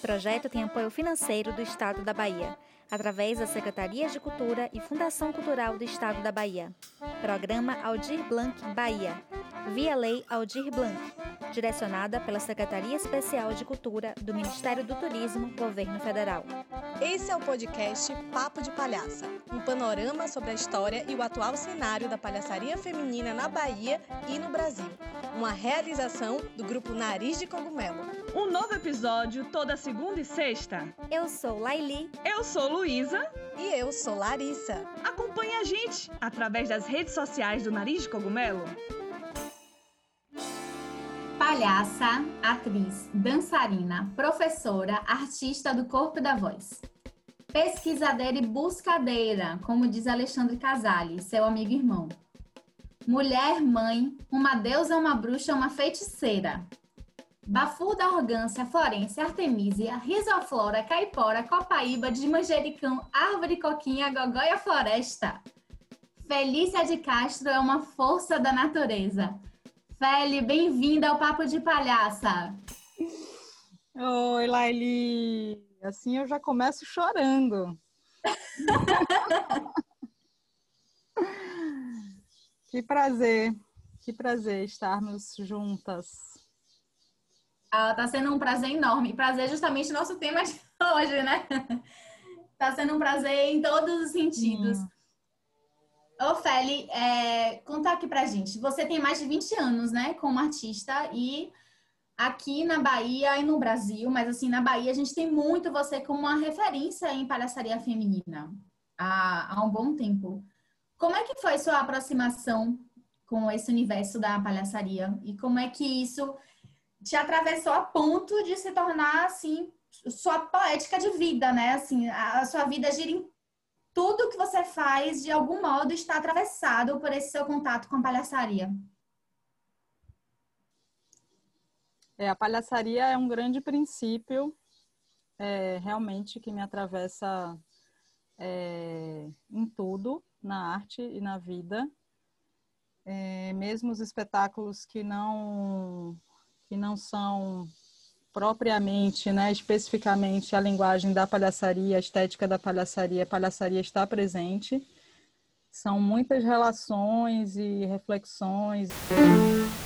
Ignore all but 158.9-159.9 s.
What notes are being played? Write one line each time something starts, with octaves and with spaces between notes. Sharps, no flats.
F#3
D4
F3
A3